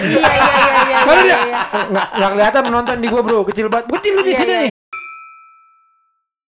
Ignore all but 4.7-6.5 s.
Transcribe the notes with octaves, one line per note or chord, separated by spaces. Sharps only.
E6 D7 D#7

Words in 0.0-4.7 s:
Iya iya iya iya. Karena iya, dia iya. nggak nggak kelihatan penonton di gue bro kecil banget kecil lu di sini iya, nih.